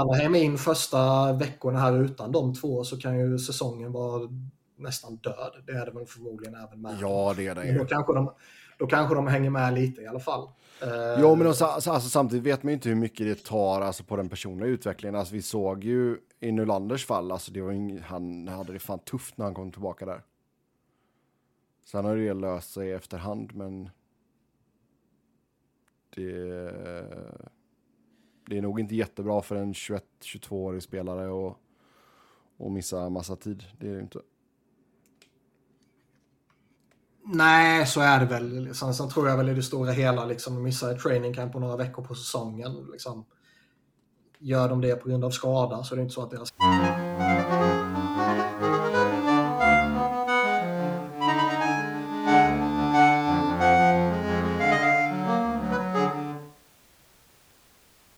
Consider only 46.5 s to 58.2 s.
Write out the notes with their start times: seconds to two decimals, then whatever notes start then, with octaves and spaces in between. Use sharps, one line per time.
46.60 F#2 B5
46.71 A#5
46.76 F3
46.83 G#5
46.94 F3
47.10 F#2
47.19 F#5
47.27 F3 F5
47.38 D5
47.44 F3
47.49 F#4
47.60 F#2 G#4
47.77 F#2
47.94 D4
48.11 G#2
48.17 F#4
48.27 G#3 F4
48.38 F#4
48.43 G#2
48.60 D#3 G#4
48.72 G#4
48.77 G#3
48.83 A#4
48.93 G#2 B4
49.11 D4
49.27 D3 D5
49.44 B3
49.60 D2 F5
49.77 D2
49.94 B3
50.10 B3
50.27 B3 F#5
50.43 G#3
50.60 F3
50.77 D3
50.93 D3
51.10 D3
51.21 B5
51.27 D#4 A#5
51.38 B5
51.43 D3
51.50 A#5
51.60 D3 G#5
51.77 G#3
51.93 D4
52.10 G#3
52.27 D3 F#5
52.43 D2
52.60 D4
52.77 D3
52.94 D3 F#5
53.11 D4
53.27 F2
53.44 F2
53.60 F3 F#5
53.77 F3
53.93 F2
54.10 G#3
54.26 F2
54.43 G#3
54.60 D3 F5
54.71 D#5
54.77 D3 F5
54.94 D3
55.10 F#3
55.26 A#3
55.44 D2
55.60 F#3
55.71 B4
55.77 F#3
55.94 D3 G#4
56.10 D3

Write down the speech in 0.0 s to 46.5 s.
Anaheim in första veckorna här utan de två så kan ju säsongen vara nästan död. Det är det väl förmodligen även med. Ja, det är det. Då kanske, de, då kanske de hänger med lite i alla fall. Ja, men alltså, alltså, samtidigt vet man ju inte hur mycket det tar alltså, på den personliga utvecklingen. Alltså, vi såg ju i Nylanders fall, alltså, det var ju, han hade det fan tufft när han kom tillbaka där. Sen har det löst sig efterhand, men det, det är nog inte jättebra för en 21-22-årig spelare att, att missa massa tid. Det är det inte. Nej, så är det väl. Sen, sen tror jag väl i det stora hela, liksom, missa ett training camp på några veckor på säsongen. Liksom, gör de det på grund av skada så är det inte så att deras